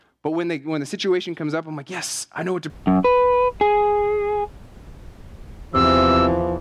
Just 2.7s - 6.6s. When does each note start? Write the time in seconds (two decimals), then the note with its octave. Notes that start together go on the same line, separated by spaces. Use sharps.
2.87 F#2
3.04 B4
3.61 G#4
5.74 E2 C3 E3 F3 E6